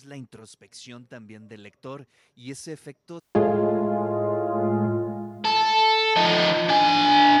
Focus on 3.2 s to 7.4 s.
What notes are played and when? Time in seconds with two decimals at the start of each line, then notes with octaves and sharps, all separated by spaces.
3.35 A2 G#3 F4
5.45 A4
6.16 F3 D#4
6.69 D4 G#5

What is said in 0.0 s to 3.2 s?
la introspección también del lector, y ese efecto